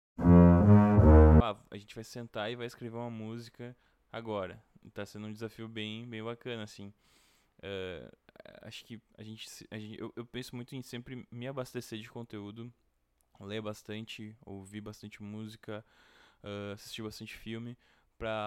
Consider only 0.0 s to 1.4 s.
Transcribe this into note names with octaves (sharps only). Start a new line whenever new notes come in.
F2
G#2
D#2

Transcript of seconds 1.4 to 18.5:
ah, a gente vai sentar e vai escrever uma música agora. Tá sendo um desafio bem bem bacana assim. Uh, acho que a gente, a gente eu, eu, penso muito em sempre me abastecer de conteúdo, ler bastante, ouvir bastante música, uh, assistir bastante filme, para